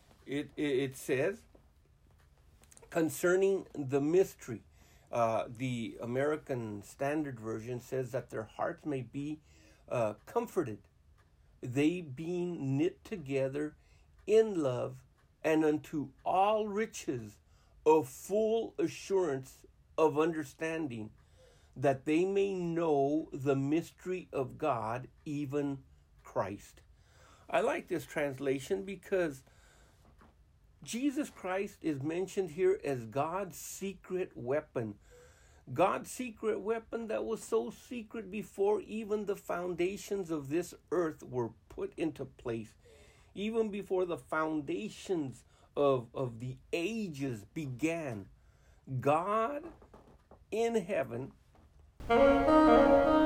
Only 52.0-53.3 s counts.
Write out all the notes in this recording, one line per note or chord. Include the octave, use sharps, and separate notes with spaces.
A#3
C#4
D#4
A#3
C#4
D#4